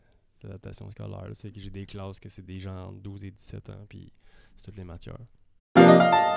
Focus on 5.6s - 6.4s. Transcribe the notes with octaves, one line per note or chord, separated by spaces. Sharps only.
C3 F3 A#3 D4 F5
D#5
F5
A5